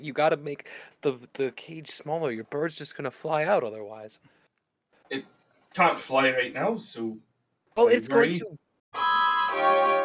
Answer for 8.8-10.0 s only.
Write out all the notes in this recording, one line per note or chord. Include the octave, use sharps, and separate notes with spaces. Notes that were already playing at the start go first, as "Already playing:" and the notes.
B5 C6 D#6 E6 G#6
D#4 F4 G4 C#5 G5 C#6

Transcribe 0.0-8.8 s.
You got to make the the cage smaller. Your bird's just going to fly out otherwise. It can't fly right now, so Oh, I it's going to